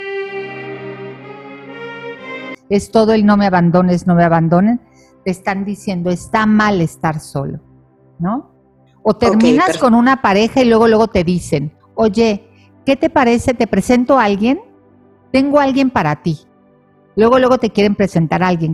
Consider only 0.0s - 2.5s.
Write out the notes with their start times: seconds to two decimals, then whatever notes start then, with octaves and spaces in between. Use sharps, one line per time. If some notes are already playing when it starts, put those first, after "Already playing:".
Already playing: G4
0.25 C3 G3 A#3 D#4
0.72 G4
1.20 C#3 G3 C#4 G#4
1.69 A#4
2.17 C#3 G3 C4 D#4 C5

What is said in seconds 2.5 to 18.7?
Es todo el no me abandones, no me abandonen. Te están diciendo, está mal estar solo, ¿no? O terminas con una pareja y luego luego te dicen, oye, ¿qué te parece? ¿Te presento a alguien? Tengo a alguien para ti. Luego luego te quieren presentar a alguien.